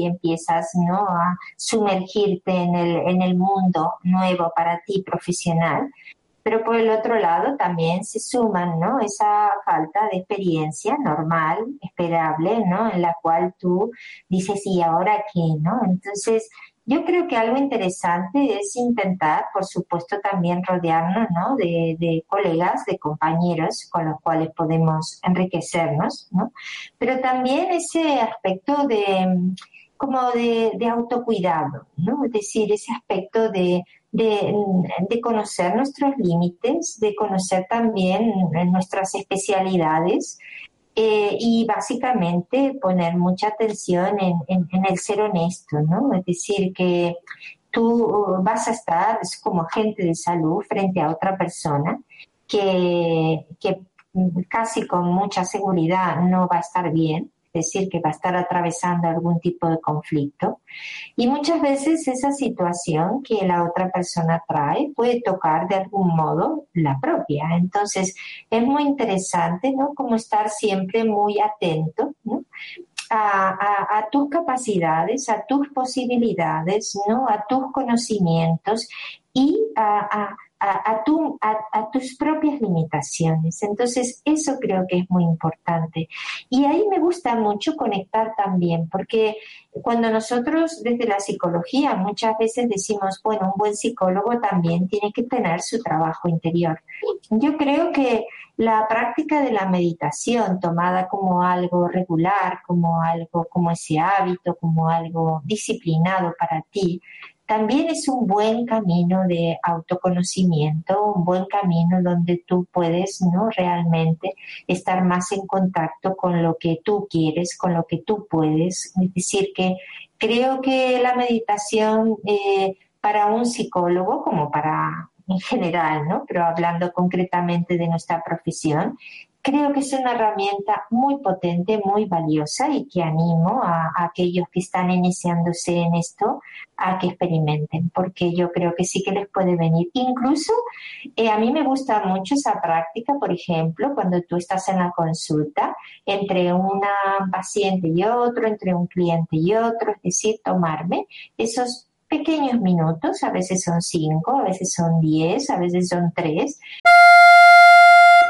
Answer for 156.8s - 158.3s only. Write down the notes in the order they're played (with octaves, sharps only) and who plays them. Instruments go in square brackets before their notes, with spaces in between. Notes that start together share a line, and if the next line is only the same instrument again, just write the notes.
[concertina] F5